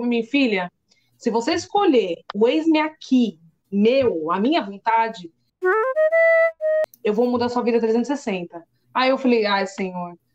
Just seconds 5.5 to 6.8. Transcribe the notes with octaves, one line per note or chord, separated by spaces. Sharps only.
F#4
A4
C5
D#5
E5
D#5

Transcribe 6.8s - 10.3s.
eu vou mudar sua vida 360. Aí eu falei, ai, Senhor,